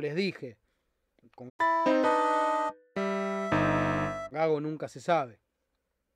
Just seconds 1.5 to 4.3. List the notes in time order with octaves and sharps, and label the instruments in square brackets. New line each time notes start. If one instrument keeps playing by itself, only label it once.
[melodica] E4 [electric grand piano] B5 A6
[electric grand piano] C4 D#4 C5
[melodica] D4 D#5 [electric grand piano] D#4 B4
[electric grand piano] G3 [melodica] E5
[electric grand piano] G1 D#4